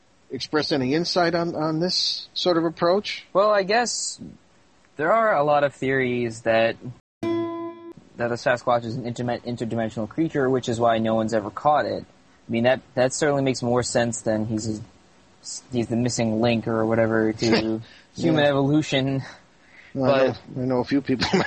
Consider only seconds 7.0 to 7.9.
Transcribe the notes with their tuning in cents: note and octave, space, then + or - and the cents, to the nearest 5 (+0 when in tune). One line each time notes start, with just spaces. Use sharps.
E4 +35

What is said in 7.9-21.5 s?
that the Sasquatch is an interdimensional creature, which is why no one's ever caught it. I mean, that that certainly makes more sense than he's he's the missing link or whatever to human yeah. evolution. Well, but I know, I know, a few people.